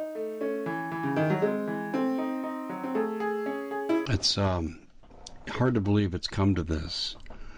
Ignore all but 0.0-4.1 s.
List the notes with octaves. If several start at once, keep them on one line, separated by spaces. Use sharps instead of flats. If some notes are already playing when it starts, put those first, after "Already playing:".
Already playing: D#4
A3
A3 C#4
E3
E3
C#3
D#3 E4
F#3
G#3 C4
E3
A3 C4
D#4
D#4
F#3
C4
A3 G#4
G#4
C#4
G#4
E4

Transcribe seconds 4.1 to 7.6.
It's um, hard to believe it's come to this.